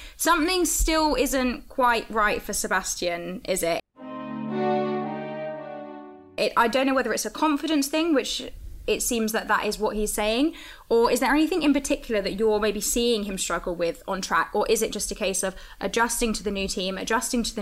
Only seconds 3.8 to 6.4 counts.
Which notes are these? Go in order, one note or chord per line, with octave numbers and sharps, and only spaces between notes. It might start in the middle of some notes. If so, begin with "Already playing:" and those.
D2 D3 A3 C4 D#4
D4 F#4
D#4 G4
D4 F#4
F#2